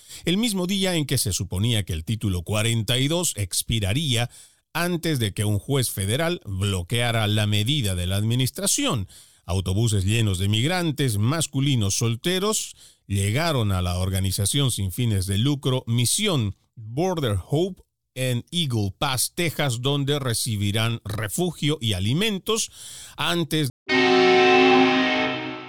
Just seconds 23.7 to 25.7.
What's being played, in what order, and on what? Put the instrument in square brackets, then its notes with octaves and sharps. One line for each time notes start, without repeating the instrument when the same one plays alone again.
[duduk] C4 [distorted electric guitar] D#4 A4 [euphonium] F#4